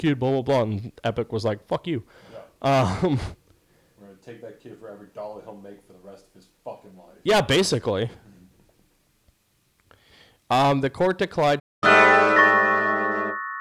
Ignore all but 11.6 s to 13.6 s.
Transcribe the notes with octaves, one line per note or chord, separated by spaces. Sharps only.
G#2 G3 A3 D#6 E6 F#6
C#6 A6 A#6